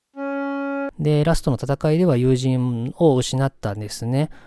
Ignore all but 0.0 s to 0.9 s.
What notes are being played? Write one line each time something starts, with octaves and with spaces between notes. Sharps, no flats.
C#4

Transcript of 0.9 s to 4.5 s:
で、ラストの戦いでは友人を失ったんですね。